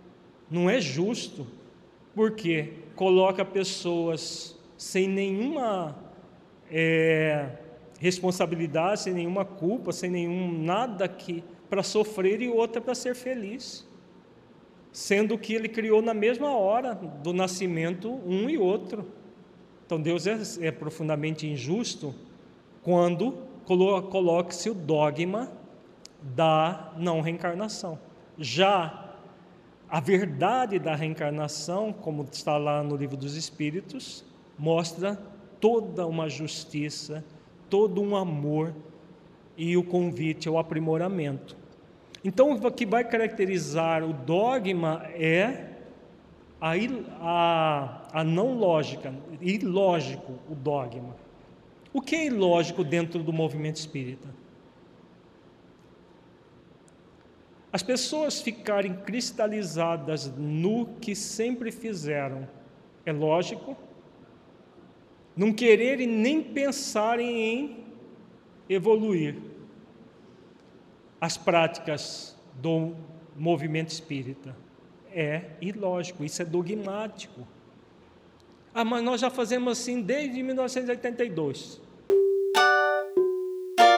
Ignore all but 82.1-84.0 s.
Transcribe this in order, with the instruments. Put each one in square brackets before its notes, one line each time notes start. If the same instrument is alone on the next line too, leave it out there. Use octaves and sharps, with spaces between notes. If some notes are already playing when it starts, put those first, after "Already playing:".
Already playing: [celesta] G4
[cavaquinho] D5 F#5 A5
[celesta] F#4
[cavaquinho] F4 A#4 D5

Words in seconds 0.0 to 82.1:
não é justo, porque coloca pessoas sem nenhuma é, responsabilidade, sem nenhuma culpa, sem nenhum nada que para sofrer e outra para ser feliz, sendo que Ele criou na mesma hora do nascimento um e outro. Então Deus é, é profundamente injusto quando coloque-se o dogma da não reencarnação. Já a verdade da reencarnação, como está lá no livro dos Espíritos, mostra toda uma justiça, todo um amor e o convite ao aprimoramento. Então, o que vai caracterizar o dogma é a, a, a não lógica, ilógico o dogma. O que é ilógico dentro do movimento espírita? As pessoas ficarem cristalizadas no que sempre fizeram é lógico. Não quererem nem pensarem em evoluir. As práticas do movimento espírita é ilógico, isso é dogmático. Ah, mas nós já fazemos assim desde 1982.